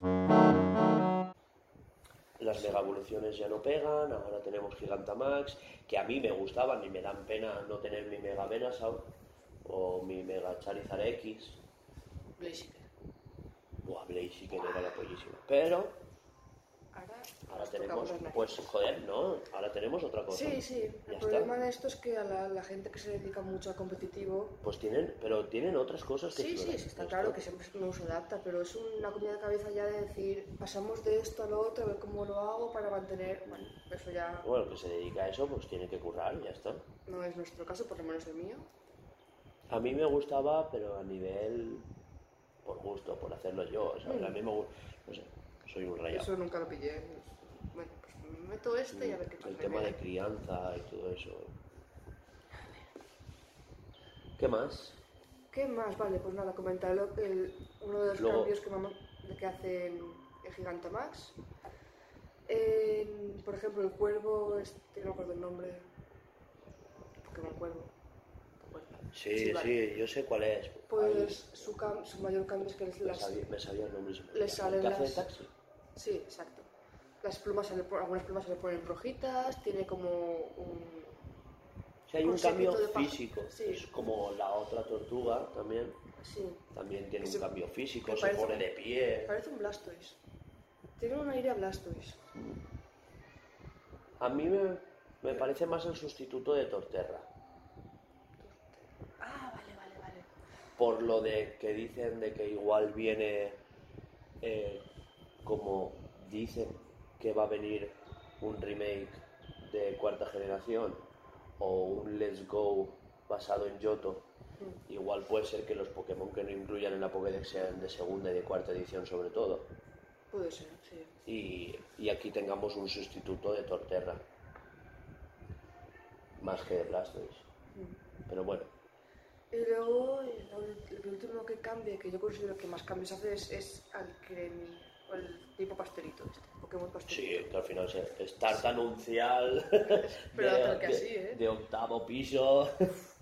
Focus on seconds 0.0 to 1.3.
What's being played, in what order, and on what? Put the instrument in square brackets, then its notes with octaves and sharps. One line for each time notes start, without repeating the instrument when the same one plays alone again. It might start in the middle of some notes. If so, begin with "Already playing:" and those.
[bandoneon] F#2
D#3 F#3 A3
F#2
D#3 F#3 A3
F#3